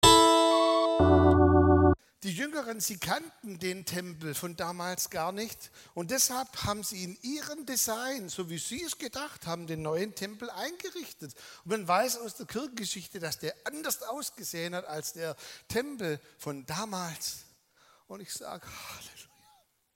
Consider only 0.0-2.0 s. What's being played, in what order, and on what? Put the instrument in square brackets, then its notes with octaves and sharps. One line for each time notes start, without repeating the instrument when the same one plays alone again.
[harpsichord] E4 A4 E5
[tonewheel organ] C#6
F2 D4 F#4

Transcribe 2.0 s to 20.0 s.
die Jüngeren, sie kannten den Tempel von damals gar nicht und deshalb haben sie in ihrem Design, so wie sie es gedacht haben, den neuen Tempel eingerichtet. Und man weiß aus der Kirchengeschichte, dass der anders ausgesehen hat als der Tempel von damals. Und ich sage, Halleluja,